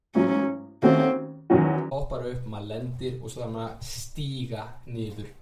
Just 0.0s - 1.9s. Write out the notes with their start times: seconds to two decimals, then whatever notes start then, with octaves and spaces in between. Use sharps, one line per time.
0.15 A1 G#2 F#3 C#4
0.82 D#2 D#3 A3 C4 C#4 F#4
1.50 E2 D#3 F#3 C#4 F#4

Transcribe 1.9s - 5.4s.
hoppar upp, maður lendir og svo þarf maður að stíga niður